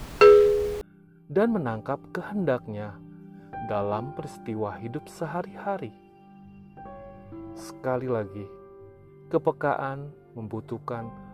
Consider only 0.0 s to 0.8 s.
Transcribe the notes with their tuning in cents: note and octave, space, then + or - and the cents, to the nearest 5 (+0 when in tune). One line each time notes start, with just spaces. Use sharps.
G#4 +0 B4 +0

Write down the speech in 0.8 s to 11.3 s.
dan menangkap kehendaknya dalam peristiwa hidup sehari-hari. Sekali lagi, kepekaan membutuhkan